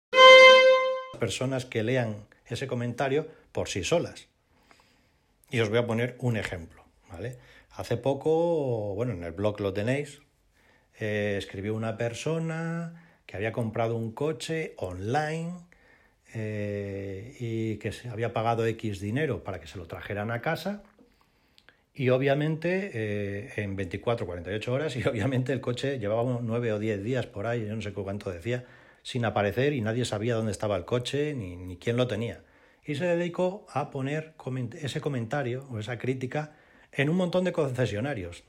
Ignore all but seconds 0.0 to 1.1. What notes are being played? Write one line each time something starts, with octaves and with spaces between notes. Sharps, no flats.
C5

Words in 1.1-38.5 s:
personas que lean ese comentario por sí solas. Y os voy a poner un ejemplo, ¿vale? Hace poco, bueno, en el blog lo tenéis, eh, escribió una persona que había comprado un coche online eh, y que se había pagado X dinero para que se lo trajeran a casa. Y obviamente eh, en 24 48 horas, y obviamente el coche llevaba 9 o 10 días por ahí, yo no sé cuánto decía, sin aparecer y nadie sabía dónde estaba el coche ni, ni quién lo tenía. Y se dedicó a poner ese comentario o esa crítica en un montón de concesionarios